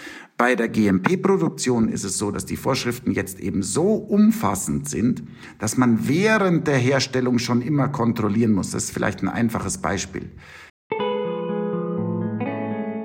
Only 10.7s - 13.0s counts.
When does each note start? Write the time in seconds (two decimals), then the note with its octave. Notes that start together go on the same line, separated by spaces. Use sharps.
10.92 A4
10.99 G#3 G#4 B4
11.25 F3
11.49 G#3
11.73 F3
11.97 A2
12.21 G#3
12.40 B3
12.46 A2 A3 C#4
12.71 G#3